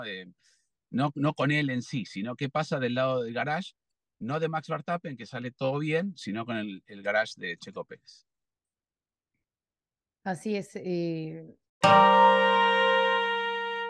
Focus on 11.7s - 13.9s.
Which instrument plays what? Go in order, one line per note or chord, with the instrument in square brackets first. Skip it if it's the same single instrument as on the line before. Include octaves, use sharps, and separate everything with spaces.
[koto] G3 [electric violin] A#4 [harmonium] C5 [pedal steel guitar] A#5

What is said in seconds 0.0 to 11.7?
Eh, no, no con él en sí, sino qué pasa del lado del garage, no de Max Verstappen, que sale todo bien, sino con el, el garage de Checo Pérez. Así es, eh,